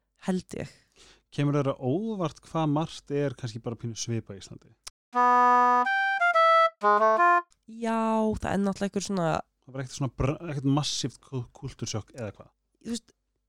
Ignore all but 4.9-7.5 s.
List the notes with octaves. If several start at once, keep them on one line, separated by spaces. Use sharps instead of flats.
B3
G5
F5
E5
G#3
A3
F4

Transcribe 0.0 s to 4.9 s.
held ég. Kemur þeirra óvart hvað margt er kannski bara pínu svipa í Íslandi?